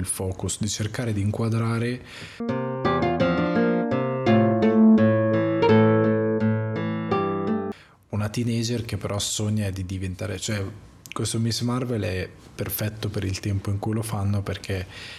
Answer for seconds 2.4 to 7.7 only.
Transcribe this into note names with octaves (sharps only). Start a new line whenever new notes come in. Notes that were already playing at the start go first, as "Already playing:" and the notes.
Already playing: A#3
C3
E2 G4
F4
F3 C4
D4
A#3
C3
A2 F4
A3
A2
E3
A#4
A2 A4
A3
A2
E3
G2 G4
A3